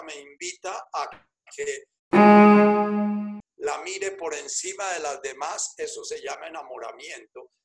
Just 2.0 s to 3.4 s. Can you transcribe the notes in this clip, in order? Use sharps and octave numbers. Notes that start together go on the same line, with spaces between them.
G#3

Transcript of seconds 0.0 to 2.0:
me invita a que